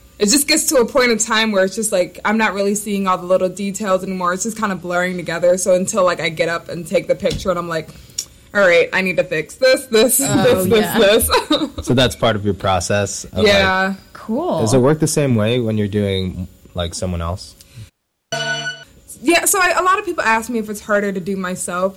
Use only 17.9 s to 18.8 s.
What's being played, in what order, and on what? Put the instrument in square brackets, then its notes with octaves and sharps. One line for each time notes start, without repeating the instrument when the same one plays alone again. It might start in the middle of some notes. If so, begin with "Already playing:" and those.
[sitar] D3 A3 E5 [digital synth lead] F#6